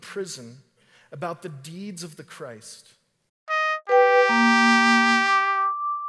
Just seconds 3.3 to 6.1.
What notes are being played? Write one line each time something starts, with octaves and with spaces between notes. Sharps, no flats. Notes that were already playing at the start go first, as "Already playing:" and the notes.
D#5
G4 B4 G5
A#3
D6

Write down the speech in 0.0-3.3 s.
prison about the deeds of the Christ,